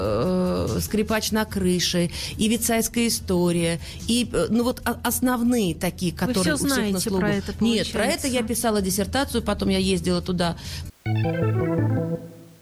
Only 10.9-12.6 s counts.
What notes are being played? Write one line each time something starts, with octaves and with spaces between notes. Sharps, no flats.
A2 F#5
A5
E3 G5
C5
A2 A4
F#4
E3
E4
A2 D4
C4
E3